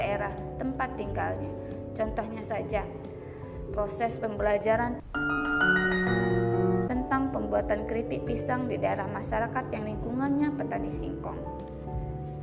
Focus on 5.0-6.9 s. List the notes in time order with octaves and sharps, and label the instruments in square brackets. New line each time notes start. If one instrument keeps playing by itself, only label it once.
[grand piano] D3 F6
D#6
D3
F6
F#3 F#6
A#6
F#3
A#6
A#2 A#6
A#2
F#3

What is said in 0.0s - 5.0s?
daerah tempat tinggalnya. Contohnya saja, proses pembelajaran